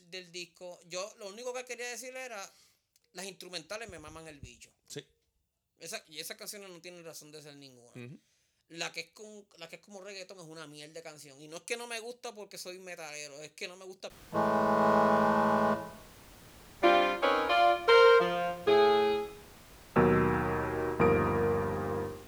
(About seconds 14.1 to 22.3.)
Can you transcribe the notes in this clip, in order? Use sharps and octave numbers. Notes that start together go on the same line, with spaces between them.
A2 E3 G#3 A3
G3 C4 D4 F4
C4 C#4 D#4 A#4 B4 C#5
F4 D5
A#4 C5
F3
A2 G#4
D#2 B2 D#3 F#3 E6
G1 D#2 F3 A#4 D#6 D7